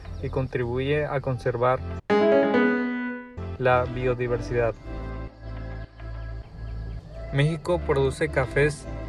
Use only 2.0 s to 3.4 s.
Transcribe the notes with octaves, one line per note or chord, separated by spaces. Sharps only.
G#3
E4
C#4
G#3
B3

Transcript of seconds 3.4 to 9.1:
la biodiversidad. México produce cafés